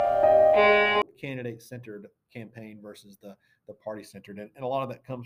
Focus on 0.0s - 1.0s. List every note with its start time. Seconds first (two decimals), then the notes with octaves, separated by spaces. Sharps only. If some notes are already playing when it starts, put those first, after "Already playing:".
Already playing: D5 D#5 F5 G5
0.23 D#5 G5
0.54 G#3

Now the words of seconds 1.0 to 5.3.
candidate centered campaign versus the the party centered, and, and, a lot of that comes